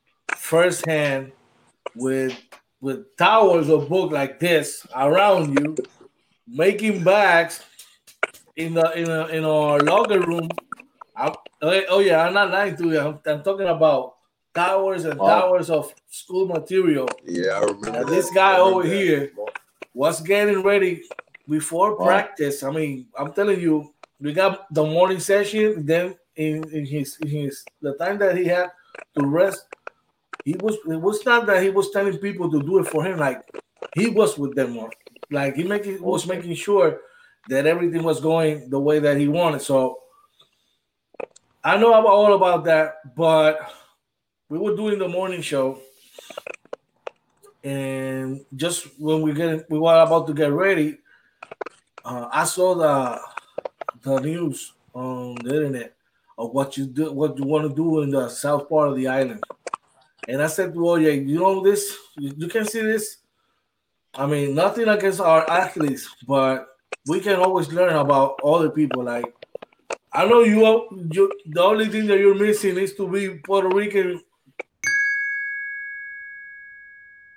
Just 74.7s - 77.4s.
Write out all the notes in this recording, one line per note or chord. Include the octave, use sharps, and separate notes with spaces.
G#6 C#7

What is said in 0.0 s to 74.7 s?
firsthand with with towers of book like this around you, making bags in the in a, in our locker room. I, oh, oh yeah, I'm not lying to you. I'm, I'm talking about towers and towers of school material. Yeah, I remember. This guy over that. here was getting ready before wow. practice. I mean, I'm telling you, we got the morning session, then in, in his in his the time that he had to rest, he was it was not that he was telling people to do it for him, like he was with them more. Like he making was making sure that everything was going the way that he wanted. So I know about all about that, but we were doing the morning show, and just when we get we were about to get ready, uh, I saw the the news on the internet of what you do, what you want to do in the south part of the island. And I said well, Oye, you know this, you, you can see this. I mean, nothing against our athletes, but we can always learn about other people. Like, I know you, you the only thing that you're missing is to be Puerto Rican